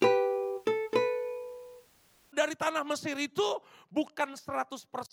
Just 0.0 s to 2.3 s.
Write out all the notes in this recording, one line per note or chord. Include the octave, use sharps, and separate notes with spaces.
G4 B4
A4
A4 B4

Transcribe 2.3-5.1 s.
dari tanah Mesir itu bukan 100%